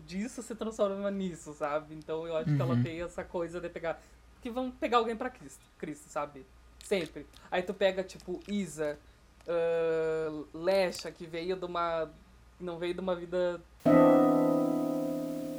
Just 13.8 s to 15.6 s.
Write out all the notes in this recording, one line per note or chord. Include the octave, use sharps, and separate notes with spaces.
E3 B3 C4 D4 D#5 E5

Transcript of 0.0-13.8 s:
Disso se transforma nisso, sabe? Então eu acho que ela Uhum. tem essa coisa de pegar. Que vão pegar alguém pra Cristo, Cristo, sabe? Sempre. Aí tu pega, tipo, Isa, ah, Lesha, que veio de uma. Não veio de uma vida